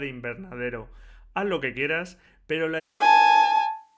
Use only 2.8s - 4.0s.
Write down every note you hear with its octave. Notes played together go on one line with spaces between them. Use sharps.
G#5 A5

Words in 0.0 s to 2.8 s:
de invernadero. Haz lo que quieras, pero la